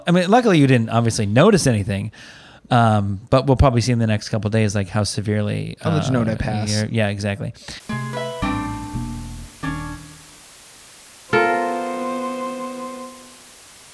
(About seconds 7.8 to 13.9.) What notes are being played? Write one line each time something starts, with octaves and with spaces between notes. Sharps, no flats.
C3 G#3 A3
B4 E5
A1 G#2 G3 A3 C4 D4
E1 B2 A#3
D#1 D#3 C#4 D4
B3 F4 A4 A#4 C5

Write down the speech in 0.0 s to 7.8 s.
I mean, luckily you didn't obviously notice anything, um, but we'll probably see in the next couple of days like how severely. I'll let you know when I uh, pass. Yeah, exactly.